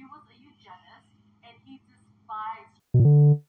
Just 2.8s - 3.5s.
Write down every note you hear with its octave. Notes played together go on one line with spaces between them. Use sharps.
B2
A#2
D3